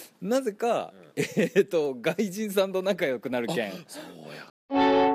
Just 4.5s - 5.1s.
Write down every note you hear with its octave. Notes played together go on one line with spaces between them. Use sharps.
C#4 F#4 A4